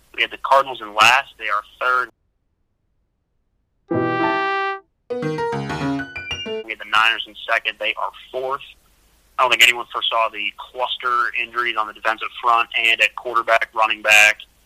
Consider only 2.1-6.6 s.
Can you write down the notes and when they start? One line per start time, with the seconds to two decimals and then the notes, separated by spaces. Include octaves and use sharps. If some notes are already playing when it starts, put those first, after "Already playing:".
3.91 B2 E3 G4
4.20 E4 A5
5.10 B3
5.22 D#3
5.38 A#4
5.52 C#2
5.69 D#2
5.81 C#3
5.99 F#6
6.16 D7
6.31 F7
6.46 A3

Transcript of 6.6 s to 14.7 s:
We had the Niners in second. They are fourth. I don't think anyone foresaw the cluster injuries on the defensive front and at quarterback, running back,